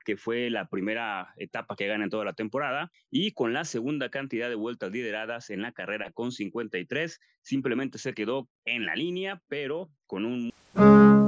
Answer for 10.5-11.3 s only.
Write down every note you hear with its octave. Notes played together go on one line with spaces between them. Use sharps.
C#2 C#3 G#3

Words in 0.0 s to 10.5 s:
que fue la primera etapa que gana en toda la temporada, y con la segunda cantidad de vueltas lideradas en la carrera con 53, simplemente se quedó en la línea, pero con un